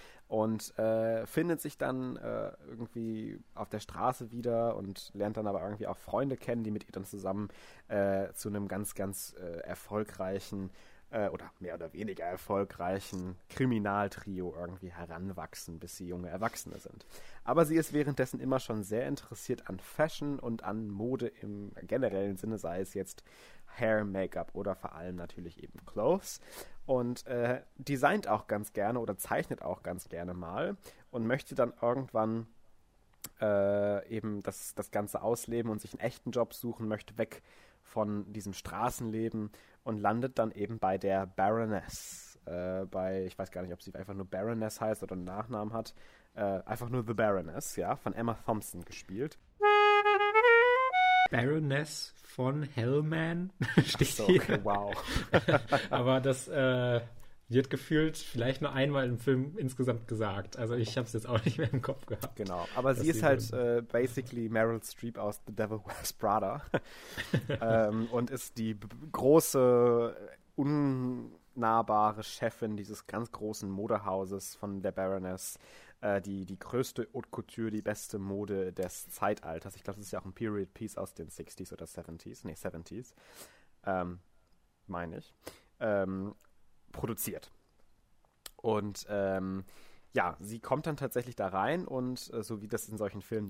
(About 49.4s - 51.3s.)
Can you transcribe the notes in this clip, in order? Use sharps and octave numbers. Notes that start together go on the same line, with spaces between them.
G#4
G#4
G4
G#4
A4
B4
A#4
B4
C5
F#5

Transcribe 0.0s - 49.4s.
Und äh, findet sich dann äh, irgendwie auf der Straße wieder und lernt dann aber irgendwie auch Freunde kennen, die mit ihr dann zusammen äh, zu einem ganz, ganz äh, erfolgreichen äh, oder mehr oder weniger erfolgreichen Kriminaltrio irgendwie heranwachsen, bis sie junge Erwachsene sind. Aber sie ist währenddessen immer schon sehr interessiert an Fashion und an Mode im generellen Sinne, sei es jetzt Hair, Make-up oder vor allem natürlich eben Clothes. Und äh, designt auch ganz gerne oder zeichnet auch ganz gerne mal und möchte dann irgendwann äh, eben das, das Ganze ausleben und sich einen echten Job suchen, möchte weg von diesem Straßenleben und landet dann eben bei der Baroness. Äh, bei, ich weiß gar nicht, ob sie einfach nur Baroness heißt oder einen Nachnamen hat. Äh, einfach nur The Baroness, ja, von Emma Thompson gespielt.